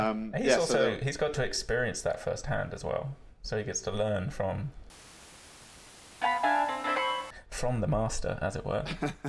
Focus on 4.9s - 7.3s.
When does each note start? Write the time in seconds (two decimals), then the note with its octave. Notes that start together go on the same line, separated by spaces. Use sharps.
6.22 B3 F5 G#5 B5
6.43 D4 E5 F5 G#5
6.69 C4
6.84 C4 D4 E4 C5
6.96 C5 B5 C#6